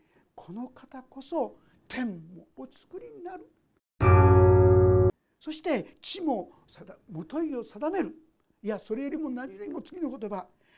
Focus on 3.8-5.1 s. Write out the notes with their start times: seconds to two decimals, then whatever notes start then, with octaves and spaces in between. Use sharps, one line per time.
4.00 A1 F#2 D6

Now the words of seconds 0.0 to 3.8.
この方こそ天もお作りになる。